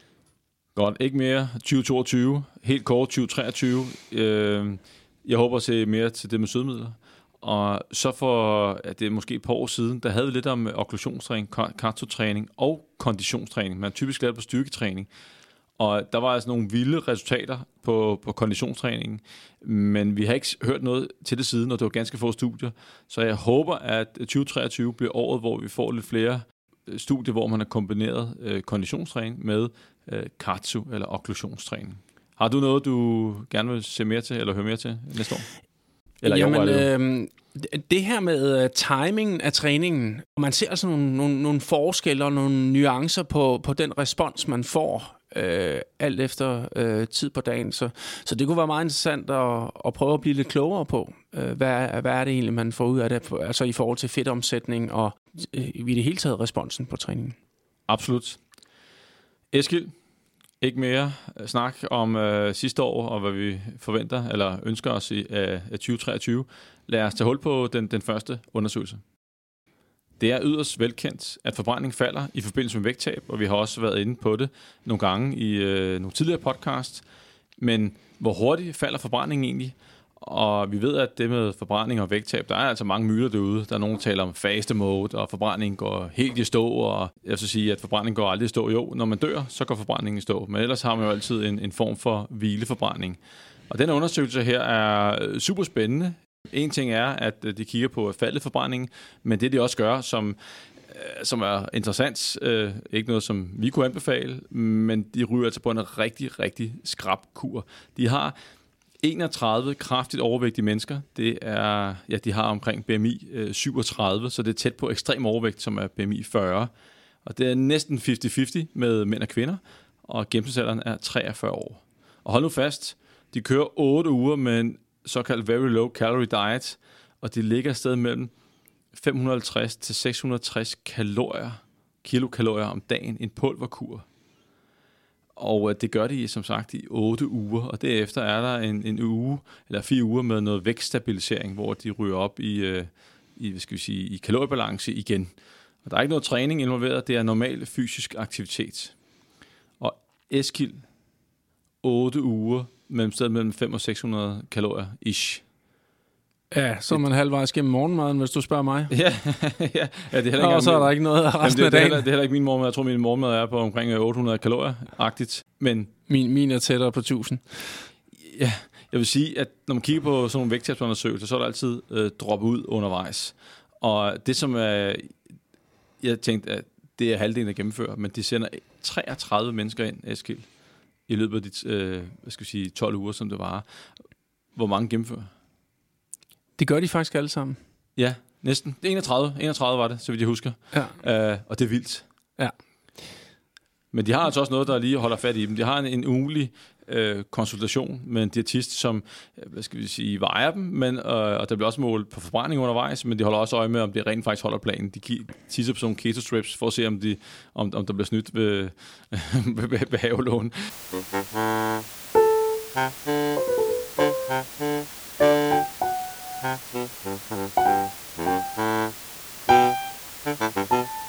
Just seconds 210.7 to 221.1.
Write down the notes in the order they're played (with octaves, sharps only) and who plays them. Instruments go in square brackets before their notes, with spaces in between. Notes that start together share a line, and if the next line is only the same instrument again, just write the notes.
[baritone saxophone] F#2
G2
A2
[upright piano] A4
[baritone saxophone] C3
D3
[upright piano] C5
B4
A4
B4
[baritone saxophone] D3 [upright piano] C5
[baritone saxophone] C3
D3
[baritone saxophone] D3 [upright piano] D5
[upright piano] G5
F#5
[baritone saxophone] C3
B2
G2
A2
G2
[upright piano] F#5
[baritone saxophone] G2 [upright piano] G5
[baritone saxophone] E2
[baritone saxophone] F#2 [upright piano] G5
[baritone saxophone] A2
[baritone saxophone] B2 [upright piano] G5
[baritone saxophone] D3
A2
G2
[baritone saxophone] B2 [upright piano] A5